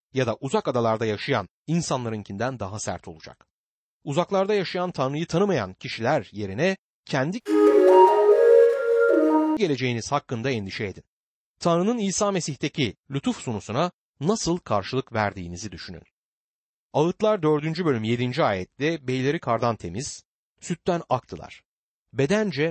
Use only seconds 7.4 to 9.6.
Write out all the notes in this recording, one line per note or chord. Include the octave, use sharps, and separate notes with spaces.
D#4 G#4
G#4 C#5
F#4
A#5
G#4
D#5
A#4 C#5 D#5
C#5
A#4
C#5
D#4 F4 D#5
A#5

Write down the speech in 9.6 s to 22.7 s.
geleceğiniz hakkında endişe edin. Tanrı'nın İsa Mesih'teki lütuf sunusuna nasıl karşılık verdiğinizi düşünün. Ağıtlar 4. bölüm 7. ayette beyleri kardan temiz, sütten aktılar. Bedence